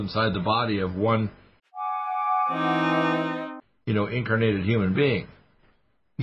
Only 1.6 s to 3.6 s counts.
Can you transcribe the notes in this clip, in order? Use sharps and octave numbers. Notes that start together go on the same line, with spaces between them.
F#5 G#5 D6
E3 C4 D#4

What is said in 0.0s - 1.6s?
inside the body of one,